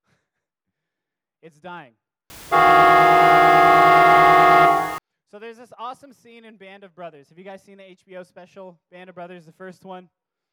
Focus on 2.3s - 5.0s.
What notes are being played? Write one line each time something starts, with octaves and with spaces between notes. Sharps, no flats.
D#3 E3 F#4 G#4 F5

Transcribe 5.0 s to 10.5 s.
So there's this awesome scene in Band of Brothers. Have you guys seen the HBO special, Band of Brothers, the first one?